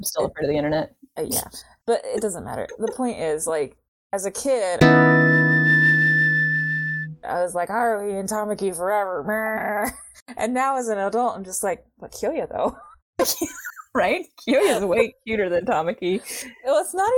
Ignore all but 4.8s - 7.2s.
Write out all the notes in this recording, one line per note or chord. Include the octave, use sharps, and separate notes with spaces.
D#3 B3 C#4 D#4 E4 A6